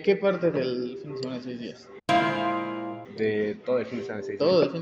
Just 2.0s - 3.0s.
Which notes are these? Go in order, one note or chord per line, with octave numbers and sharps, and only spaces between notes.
A#2 G#3 E4 A#4 C5 F5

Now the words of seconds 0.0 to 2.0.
qué parte del fin de semana de seis días?